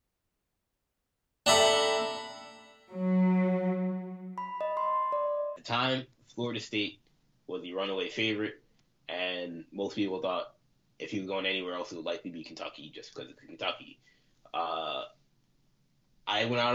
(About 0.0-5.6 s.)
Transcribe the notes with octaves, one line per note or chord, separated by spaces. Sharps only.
D4 A4 E5 G5 A#5 B5
F#3
B5
D#5
C6
D5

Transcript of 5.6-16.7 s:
the time, Florida State was the runaway favorite, and most people thought if he was going anywhere else, it would likely be Kentucky just because it's Kentucky. Uh, I went out